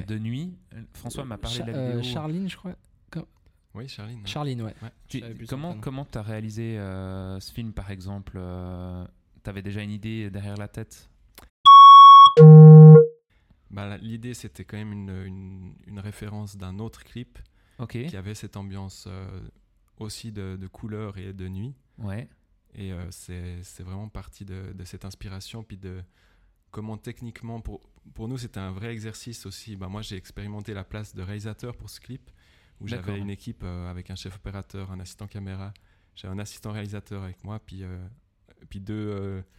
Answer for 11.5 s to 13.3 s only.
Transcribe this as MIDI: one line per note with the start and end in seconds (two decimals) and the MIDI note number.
11.66 12.25 85
12.38 12.94 51